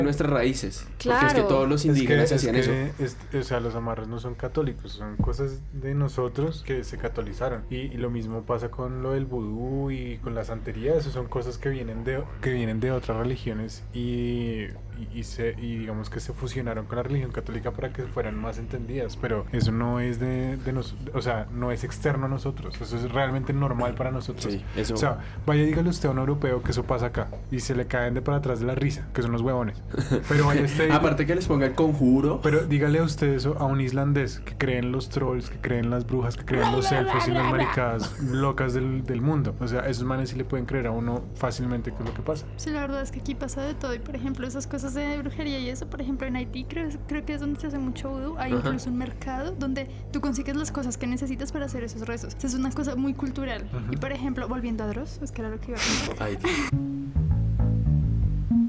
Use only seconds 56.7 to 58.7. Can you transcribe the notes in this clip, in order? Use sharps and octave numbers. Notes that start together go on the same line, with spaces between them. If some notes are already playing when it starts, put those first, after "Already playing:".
C#3
D#2
A1
A1
D2
A1
G1
A#3